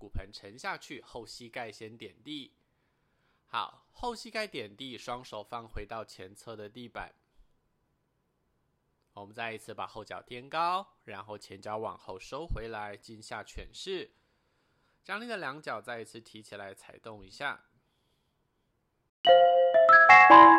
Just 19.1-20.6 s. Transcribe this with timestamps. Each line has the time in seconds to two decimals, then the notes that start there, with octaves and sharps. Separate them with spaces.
19.25 C5 F5 F#7
19.74 E5
19.89 E6 G#6
20.09 F#5 G#5 C#6 A#6 C7 E7
20.30 E4 D5 G#5 B5 C6 G#6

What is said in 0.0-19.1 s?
骨盆沉下去，后膝盖先点地。好，后膝盖点地，双手放回到前侧的地板。我们再一次把后脚垫高，然后前脚往后收回来，进下犬式。将你的两脚再一次提起来，踩动一下。